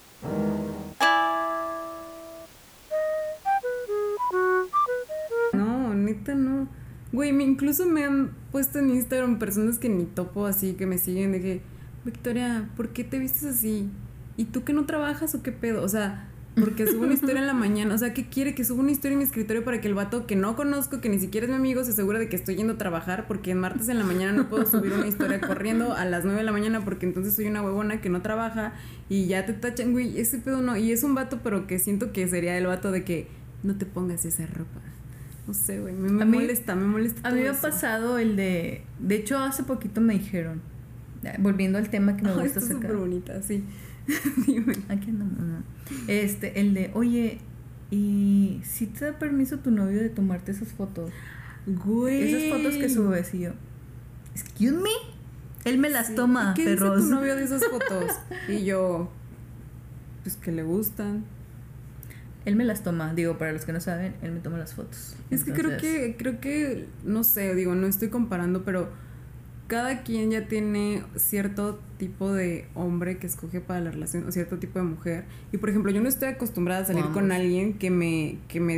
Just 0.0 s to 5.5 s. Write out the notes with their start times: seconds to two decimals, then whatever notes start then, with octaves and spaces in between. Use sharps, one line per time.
0.22 E2 D#3 G3 G#3
1.00 E4 D5 G#5
2.91 D#5
3.45 G5
3.63 B4
3.88 G#4
4.18 B5
4.32 F#4
4.73 D6
4.87 B4
5.09 D#5
5.30 A#4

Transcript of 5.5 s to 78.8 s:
No, neta no. Güey, me, incluso me han puesto en Instagram personas que ni topo así, que me siguen de que, Victoria, ¿por qué te vistes así? ¿Y tú que no trabajas o qué pedo? O sea, porque subo una historia en la mañana. O sea, ¿qué quiere? Que suba una historia en mi escritorio para que el vato que no conozco, que ni siquiera es mi amigo, se asegure de que estoy yendo a trabajar. Porque en martes en la mañana no puedo subir una historia corriendo a las 9 de la mañana porque entonces soy una huevona que no trabaja y ya te tachan, güey. Ese pedo no. Y es un vato, pero que siento que sería el vato de que no te pongas esa ropa. No sé, güey, me, me molesta, me molesta. A mí me ha pasado el de... De hecho, hace poquito me dijeron, volviendo al tema que me gusta sacar. súper bonita, sí. Dime. Aquí andamos, no. Este, el de, oye, ¿y si te da permiso tu novio de tomarte esas fotos? Güey. Esas fotos que subes y yo, excuse me, él me las toma, ¿Qué perros. Dice tu novio de esas fotos? y yo, pues que le gustan. Él me las toma, digo, para los que no saben, él me toma las fotos. Es que creo que, creo que, no sé, digo, no estoy comparando, pero cada quien ya tiene cierto tipo de hombre que escoge para la relación o cierto tipo de mujer. Y por ejemplo, yo no estoy acostumbrada a salir con alguien que me, que me